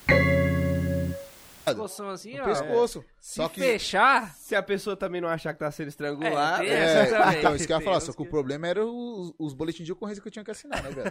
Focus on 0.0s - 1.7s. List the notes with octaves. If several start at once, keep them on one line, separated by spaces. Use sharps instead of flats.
F2 C#3 C#5 B6 C7